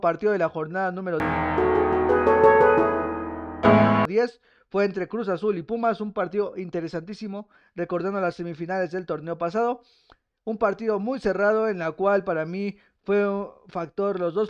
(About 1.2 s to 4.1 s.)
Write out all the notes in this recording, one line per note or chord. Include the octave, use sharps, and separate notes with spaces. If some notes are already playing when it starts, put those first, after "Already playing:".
Already playing: E1 E2 D#3
F#4 A4
E4 G#4
F#4
G#4 B4
A4 C#5
A4 C#5
G#4 B4
E4 G#4
A1 A2 G#3 B3 E4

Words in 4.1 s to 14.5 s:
10 fue entre Cruz Azul y Pumas, un partido interesantísimo, recordando las semifinales del torneo pasado. Un partido muy cerrado en la cual para mí fue un factor los dos